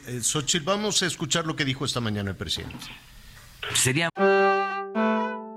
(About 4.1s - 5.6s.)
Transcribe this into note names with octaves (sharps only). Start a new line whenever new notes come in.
G3 G4
A3 B4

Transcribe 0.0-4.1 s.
eh, Xochitl, vamos a escuchar lo que dijo esta mañana el presidente. Sería